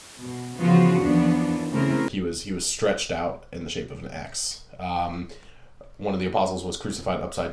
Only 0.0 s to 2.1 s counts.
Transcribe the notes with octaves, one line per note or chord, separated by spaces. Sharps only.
B2
C#3 E3 F3 B3 F4 F#4
D#2 E3 F3 B3 D4
C#3 A3 C4 E4 A#4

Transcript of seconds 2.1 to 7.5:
he was he was stretched out in the shape of an X. Um, one of the apostles was crucified upside